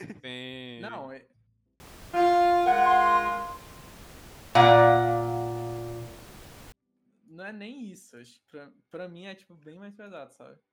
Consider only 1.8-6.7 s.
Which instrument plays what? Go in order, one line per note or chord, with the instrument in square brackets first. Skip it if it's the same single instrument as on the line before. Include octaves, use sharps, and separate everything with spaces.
[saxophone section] F4
[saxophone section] G#3 F4 A#4 [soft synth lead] F#5
[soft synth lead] C6
[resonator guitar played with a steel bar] A#2 [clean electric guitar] F5 F#5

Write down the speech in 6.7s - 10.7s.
não é nem isso. Pra, pra mim é, tipo, bem mais pesado, sabe?